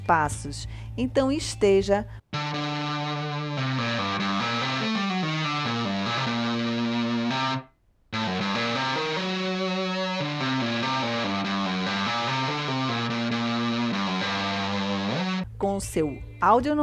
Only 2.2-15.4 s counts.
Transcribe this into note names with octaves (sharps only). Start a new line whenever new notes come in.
D3
D3
C3
A#2
G2
G2
A#2
C3
A3
G3
F#3
D#3
D3
A#2
G2
A#2
C3
A#2
C3
A2
F#2
G2
A#2
C3
D#3
F#3
D3
C3
A#2
C3
A#2
G2
G2
F#2
G2
A#2
C3
D3
C3
A#2
A#2
A#2
G2
F#2
G2
F#3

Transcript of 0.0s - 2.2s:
passos, então esteja